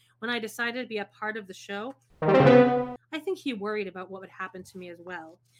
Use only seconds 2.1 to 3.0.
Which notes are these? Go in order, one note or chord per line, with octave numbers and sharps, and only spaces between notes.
D#3
G3
C4
C#3
B3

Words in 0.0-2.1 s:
When I decided to be a part of the show,